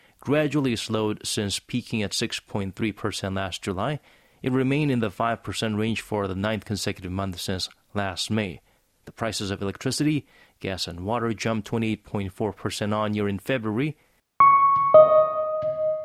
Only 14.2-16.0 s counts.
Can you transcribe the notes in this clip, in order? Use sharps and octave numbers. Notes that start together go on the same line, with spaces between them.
C#6
D#5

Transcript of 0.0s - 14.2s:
gradually slowed since peaking at 6.3% last July. It remained in the 5% range for the ninth consecutive month since last May. The prices of electricity, gas, and water jumped 28.4% on year in February.